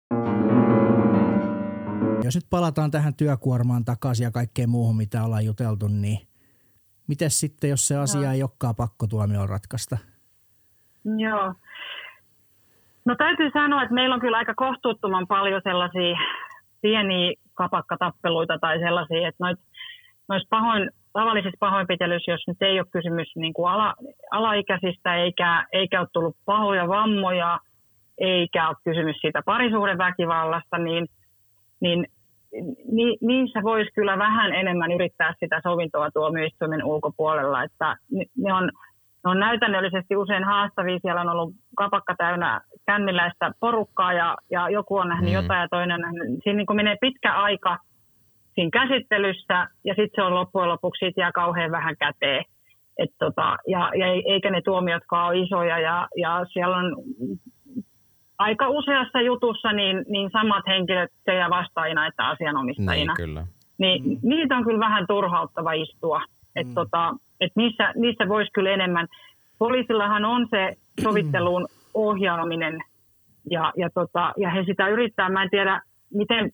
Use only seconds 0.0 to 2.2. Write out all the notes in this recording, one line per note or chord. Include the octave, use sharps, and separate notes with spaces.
A#2
G#2
A2
B2
A#2
A2
A#2
G#2
G2
G2
G#2
A2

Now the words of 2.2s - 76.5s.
jos nyt palataan tähän työkuormaan takaisin ja kaikkeen muuhun, mitä ollaan juteltu, niin miten sitten, jos se asia ei olekaan pakko tuomioon ratkaista? Joo. No täytyy sanoa, että meillä on kyllä aika kohtuuttoman paljon sellaisia pieniä kapakkatappeluita tai sellaisia, että noit, noissa pahoin, tavallisissa pahoinpitelyissä, jos nyt ei ole kysymys niin kuin ala, alaikäisistä eikä, eikä ole tullut pahoja vammoja, eikä ole kysymys siitä parisuuden väkivallasta, niin, niin ni, niissä voisi kyllä vähän enemmän yrittää sitä sovintoa tuomioistuimen ulkopuolella, että ne on, ne on näytännöllisesti usein haastavia. Siellä on ollut kapakka täynnä känniläistä porukkaa ja, ja joku on nähnyt Mm. mm. jotain ja toinen on nähnyt. Siinä niin kuin menee pitkä aika siinä käsittelyssä ja sitten se on loppujen lopuksi siitä jää kauhean vähän käteen. Et tota, ja, ja ei- eikä ne tuomiotkaan ole isoja ja, ja siellä on aika useassa jutussa niin, niin samat henkilöt sekä vastaajina että asianomistajina Niin, kyllä. niin mm. niitä on kyllä vähän turhauttava istua. Että tota, et niissä, niissä voisi kyllä enemmän. Poliisillahan on se sovitteluun ohjaaminen ja, ja, tota, ja he sitä yrittää. Mä en tiedä, miten,